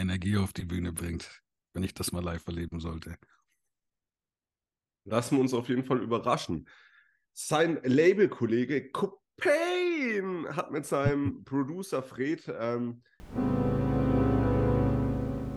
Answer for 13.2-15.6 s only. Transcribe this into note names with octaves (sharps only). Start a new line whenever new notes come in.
B1 A2 C#3 G3 B3 C4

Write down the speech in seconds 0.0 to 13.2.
Energie auf die Bühne bringt, wenn ich das mal live erleben sollte. Lassen wir uns auf jeden Fall überraschen. Sein Labelkollege Copain hat mit seinem Producer Fred, ähm,